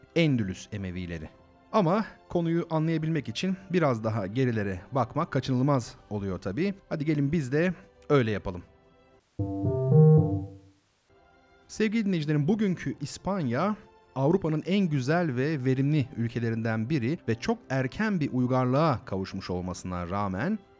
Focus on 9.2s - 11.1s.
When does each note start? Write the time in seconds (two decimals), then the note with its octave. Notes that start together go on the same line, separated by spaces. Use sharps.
9.39 G2
9.65 C3
9.91 D#3
10.18 G2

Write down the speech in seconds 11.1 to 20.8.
Sevgili dinleyicilerim bugünkü İspanya Avrupa'nın en güzel ve verimli ülkelerinden biri ve çok erken bir uygarlığa kavuşmuş olmasına rağmen